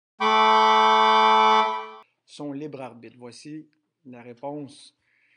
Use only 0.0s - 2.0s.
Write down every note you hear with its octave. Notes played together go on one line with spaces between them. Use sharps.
A3 G5 B5 C#6 D6 G6